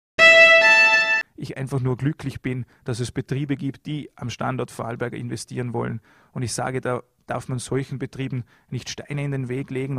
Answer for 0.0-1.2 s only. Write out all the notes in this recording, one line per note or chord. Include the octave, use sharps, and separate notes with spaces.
E5
A5